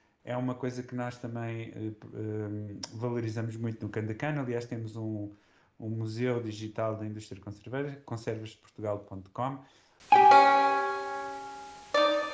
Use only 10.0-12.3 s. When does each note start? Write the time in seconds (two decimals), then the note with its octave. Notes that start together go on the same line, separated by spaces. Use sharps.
10.12 G4 G5 G#5
10.31 C#4
11.94 D#4 D5